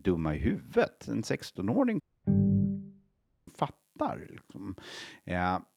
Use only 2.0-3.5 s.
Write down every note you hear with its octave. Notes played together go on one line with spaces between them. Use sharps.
G#1 G2 D3 G3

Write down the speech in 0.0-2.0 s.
dumma i huvudet. En 16-åring